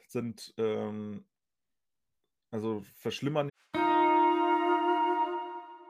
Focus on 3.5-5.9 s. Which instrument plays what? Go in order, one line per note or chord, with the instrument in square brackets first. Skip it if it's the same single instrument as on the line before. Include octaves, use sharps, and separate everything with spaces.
[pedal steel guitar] D#4 [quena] F4 [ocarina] A#5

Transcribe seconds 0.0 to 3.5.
sind ähm, also verschlimmern